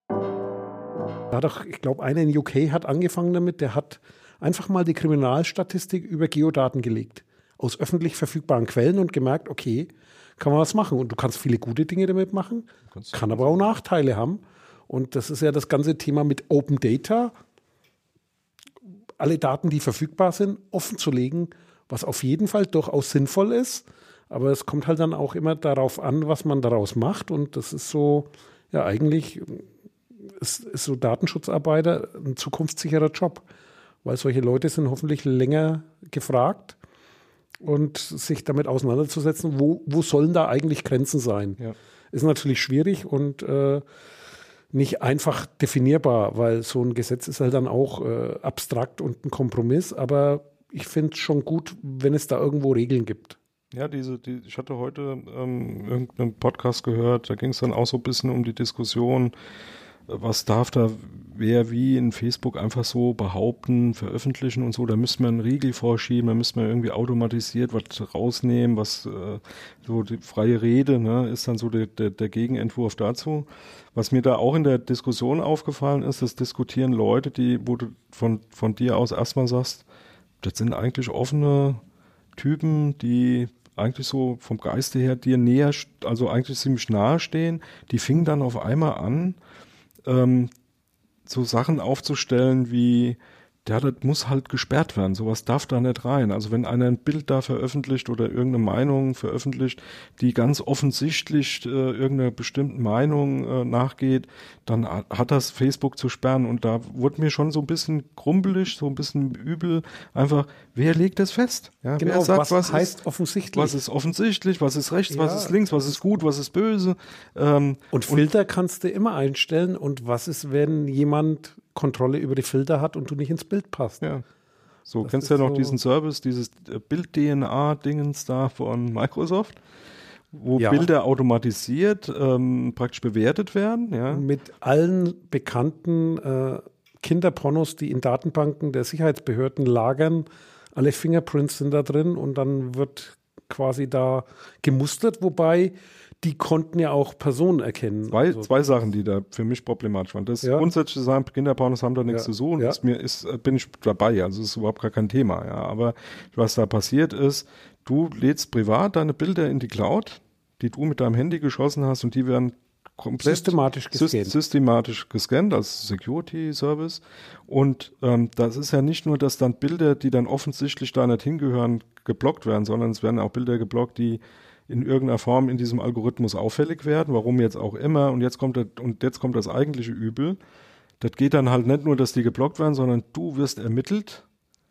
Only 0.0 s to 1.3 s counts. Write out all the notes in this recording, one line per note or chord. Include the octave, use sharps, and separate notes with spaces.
A1 A2 G3 D4
A1 A2 E3